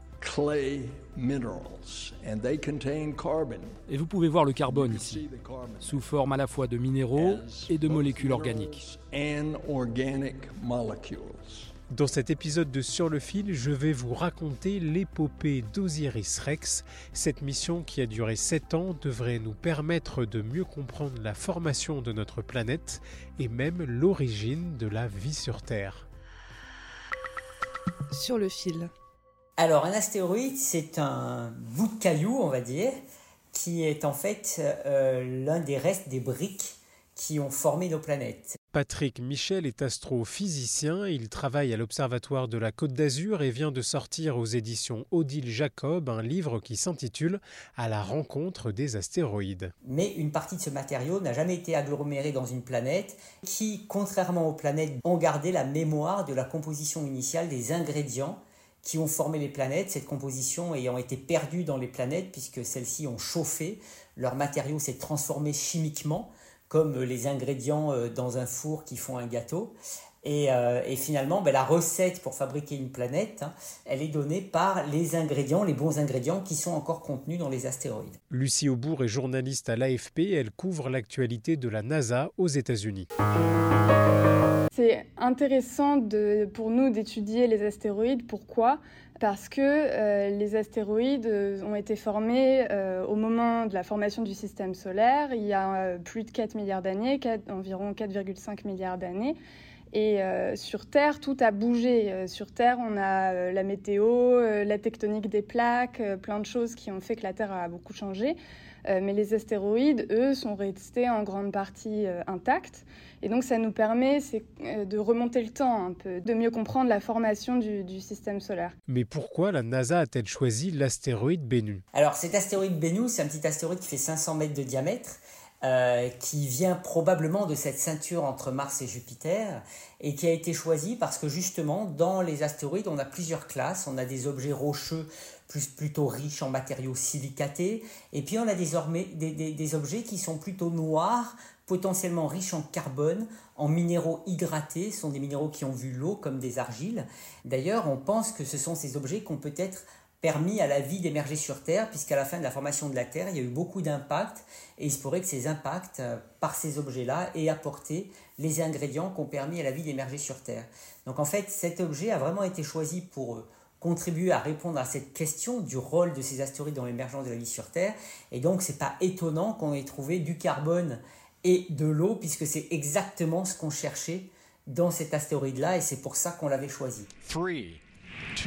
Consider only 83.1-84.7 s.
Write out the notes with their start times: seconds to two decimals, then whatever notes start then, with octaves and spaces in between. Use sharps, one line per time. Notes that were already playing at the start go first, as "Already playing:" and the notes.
Already playing: G#4 A#4
83.19 G#2
83.36 E3
83.54 E3
83.71 G#2
83.88 G#2 C#5 D#5
84.06 D#3 C5 D5
84.24 D#3 C5 D5
84.42 G#2 C#5 D#5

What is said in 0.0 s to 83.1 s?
clay minerals, and they contain carbon. Et vous pouvez voir le carbone ici, sous forme à la fois de minéraux et de molécules organiques. Dans cet épisode de Sur le fil, je vais vous raconter l'épopée d'Osiris Rex. Cette mission qui a duré 7 ans devrait nous permettre de mieux comprendre la formation de notre planète et même l'origine de la vie sur Terre. Sur le fil. Alors, un astéroïde, c'est un bout de caillou, on va dire, qui est en fait euh, l'un des restes des briques qui ont formé nos planètes. Patrick Michel est astrophysicien, il travaille à l'Observatoire de la Côte d'Azur et vient de sortir aux éditions Odile Jacob un livre qui s'intitule À la rencontre des astéroïdes. Mais une partie de ce matériau n'a jamais été agglomérée dans une planète qui, contrairement aux planètes, ont gardé la mémoire de la composition initiale des ingrédients qui ont formé les planètes, cette composition ayant été perdue dans les planètes puisque celles-ci ont chauffé, leur matériau s'est transformé chimiquement, comme les ingrédients euh, dans un four qui font un gâteau. Et, euh, et finalement, ben, la recette pour fabriquer une planète, hein, elle est donnée par les ingrédients, les bons ingrédients qui sont encore contenus dans les astéroïdes. Lucie Aubourg est journaliste à l'AFP, elle couvre l'actualité de la NASA aux États-Unis.